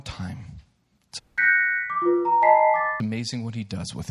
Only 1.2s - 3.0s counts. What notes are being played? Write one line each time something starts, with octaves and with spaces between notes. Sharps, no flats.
F#6 G6 A#6 B6 C#7
D6
F4 B4
A#5
D#5 G#5 A5 B5 B6 C7
D6 A6